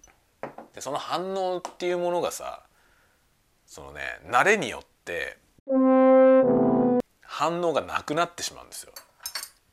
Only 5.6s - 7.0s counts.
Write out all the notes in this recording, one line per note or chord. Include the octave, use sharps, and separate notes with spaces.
C4 C5
C3 E3 A3 B3 B4